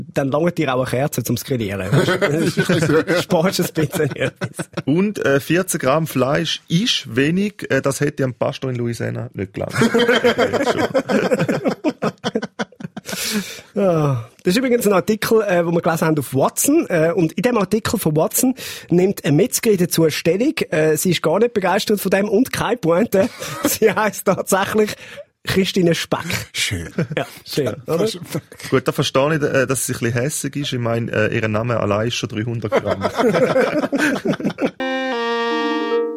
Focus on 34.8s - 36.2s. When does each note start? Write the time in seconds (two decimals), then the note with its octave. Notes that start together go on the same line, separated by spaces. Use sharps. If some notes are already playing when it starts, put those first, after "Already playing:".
Already playing: C4 F4
35.12 A#3
35.51 D#4
35.61 D4
35.71 D#4
35.81 G#4
35.91 A#4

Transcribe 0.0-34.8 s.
dann langt dir auch eine Kerze zum Grillieren. Du sparst ein bisschen etwas. Und äh, 14 Gramm Fleisch ist wenig. Äh, das hätte am Pastor in Louisiana nicht gelangt. Ja. Das ist übrigens ein Artikel, äh, wo wir gelesen haben auf Watson. Äh, und in dem Artikel von Watson nimmt eine Metzgerin dazu eine Stellung. Äh, sie ist gar nicht begeistert von dem und keine Pointe. sie heisst tatsächlich Christine Speck. Schön. Ja, schön, oder? Gut, da verstehe ich, äh, dass sie ein bisschen hässig ist. Ich meine, äh, ihr Name allein ist schon 300 Gramm.